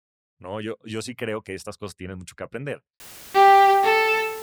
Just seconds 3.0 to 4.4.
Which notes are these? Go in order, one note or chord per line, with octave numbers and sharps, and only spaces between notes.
G4
A4